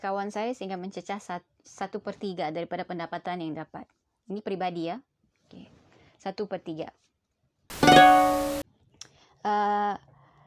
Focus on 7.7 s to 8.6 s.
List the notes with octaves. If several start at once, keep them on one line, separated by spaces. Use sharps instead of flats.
D4 C#5 D#5 F#5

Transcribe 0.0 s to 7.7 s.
kawan saya sehingga mencecah satu per tiga daripada pendapatan yang dapat. Ini peribadi ya. Okay. Satu per tiga.